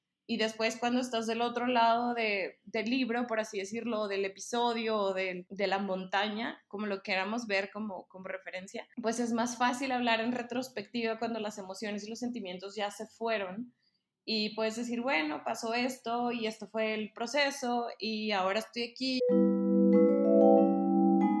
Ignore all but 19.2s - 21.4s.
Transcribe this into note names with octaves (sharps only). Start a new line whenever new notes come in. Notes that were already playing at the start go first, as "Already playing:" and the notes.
Already playing: B4
G3 B3 E4
G#3 C#4 E4 B4
C#5
E5
G5
G3 C#4 E4
G#3 B3 D#4 G#5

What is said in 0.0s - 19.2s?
Y después cuando estás del otro lado de, del libro, por así decirlo, del episodio o de, de, la montaña, como lo queramos ver como, como referencia, pues es más fácil hablar en retrospectiva cuando las emociones y los sentimientos ya se fueron y puedes decir, bueno, pasó esto y esto fue el proceso y ahora estoy aquí